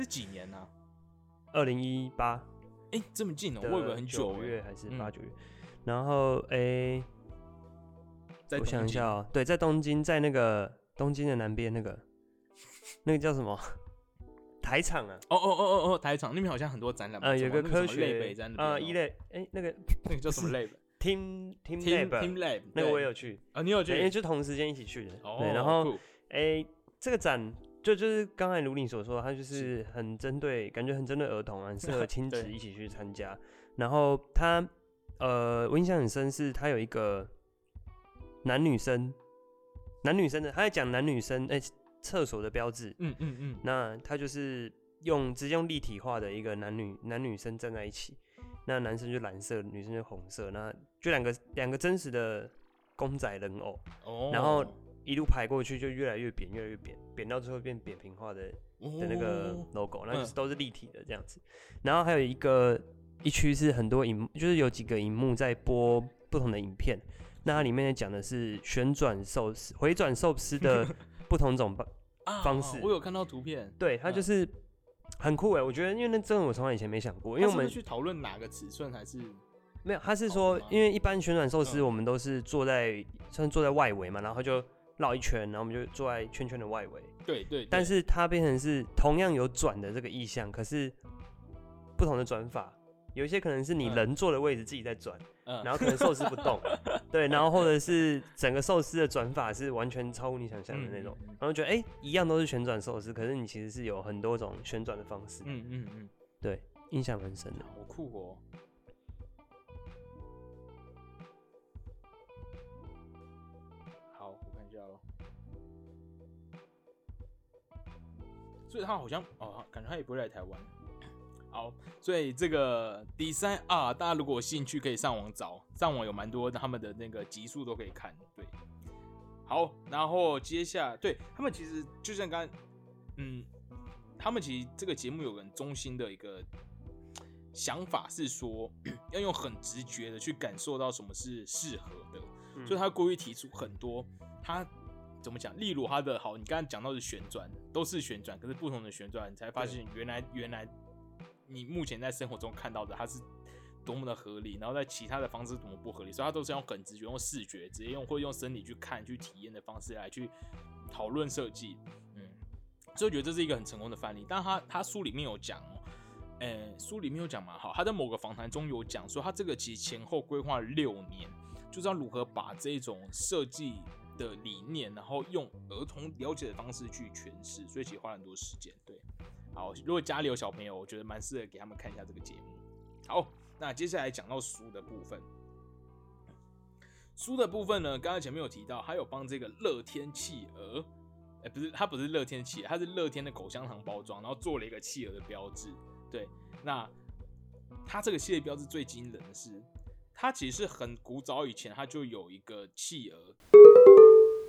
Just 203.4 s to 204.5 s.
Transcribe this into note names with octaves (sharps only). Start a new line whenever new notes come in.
G#4
A#4
B4
G4
A4